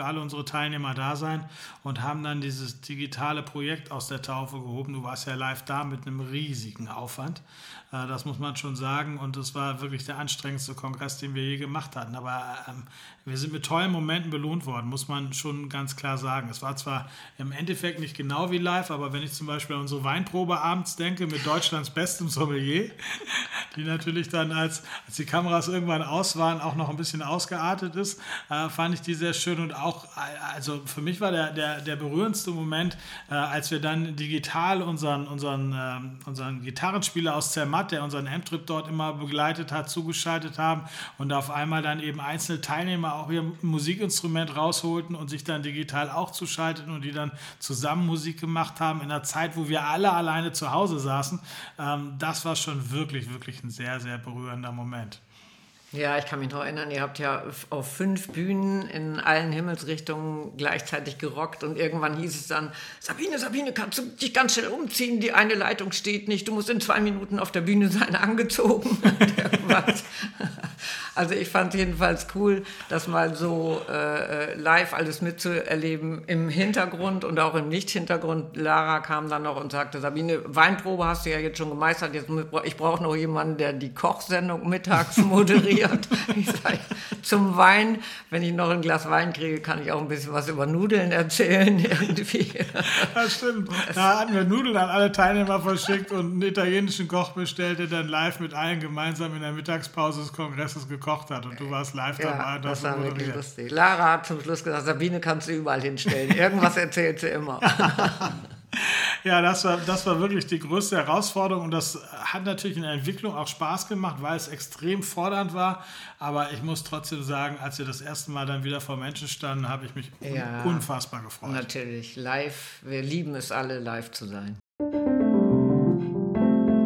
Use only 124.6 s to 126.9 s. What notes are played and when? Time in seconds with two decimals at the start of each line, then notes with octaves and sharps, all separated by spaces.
124.80 D4
124.93 D4
125.06 C4
125.20 A3
125.34 G3
125.51 C3
125.69 D3
125.87 F3
126.14 G3
126.35 A3
126.41 C4
126.68 A3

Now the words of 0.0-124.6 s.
alle unsere Teilnehmer da sein und haben dann dieses digitale Projekt aus der Taufe gehoben. Du warst ja live da mit einem riesigen Aufwand. Äh, das muss man schon sagen und es war wirklich der anstrengendste Kongress, den wir je gemacht hatten. Aber ähm, wir sind mit tollen Momenten belohnt worden, muss man schon ganz klar sagen. Es war zwar im Endeffekt nicht genau wie live, aber wenn ich zum Beispiel an unsere Weinprobe abends denke mit Deutschlands bestem Sommelier, die natürlich dann, als, als die Kameras irgendwann aus waren, auch noch ein bisschen ausgeartet ist, äh, fand ich die sehr schön. Und auch, äh, also für mich war der, der, der berührendste Moment, äh, als wir dann digital unseren, unseren, äh, unseren Gitarrenspieler aus Zermatt, der unseren M-Trip dort immer begleitet hat, zugeschaltet haben und auf einmal dann eben einzelne Teilnehmer auch ihr Musikinstrument rausholten und sich dann digital auch zuschalteten und die dann zusammen Musik gemacht haben in einer Zeit, wo wir alle alleine zu Hause saßen. Ähm, das war schon wirklich, wirklich ein sehr, sehr berührender Moment. Ja, ich kann mich noch erinnern, ihr habt ja auf fünf Bühnen in allen Himmelsrichtungen gleichzeitig gerockt und irgendwann hieß es dann, Sabine, Sabine, kannst du dich ganz schnell umziehen? Die eine Leitung steht nicht, du musst in zwei Minuten auf der Bühne sein, angezogen. Also ich fand jedenfalls cool, das mal so äh, live alles mitzuerleben im Hintergrund und auch im Nicht-Hintergrund. Lara kam dann noch und sagte, Sabine, Weinprobe hast du ja jetzt schon gemeistert, jetzt, ich brauche noch jemanden, der die Kochsendung mittags moderiert. ich sag, zum Wein, wenn ich noch ein Glas Wein kriege, kann ich auch ein bisschen was über Nudeln erzählen irgendwie. Das stimmt. Da hatten wir Nudeln an alle Teilnehmer verschickt und einen italienischen Koch bestellt, der dann live mit allen gemeinsam in der Mittagspause des Kongresses gekocht gekocht hat und du warst live ja, dabei. Das war wirklich lustig. Lara hat zum Schluss gesagt, Sabine kannst du überall hinstellen. Irgendwas erzählt sie immer. ja, das war, das war wirklich die größte Herausforderung und das hat natürlich in der Entwicklung auch Spaß gemacht, weil es extrem fordernd war. Aber ich muss trotzdem sagen, als wir das erste Mal dann wieder vor Menschen standen, habe ich mich ja, unfassbar gefreut. Natürlich, live, wir lieben es alle, live zu sein.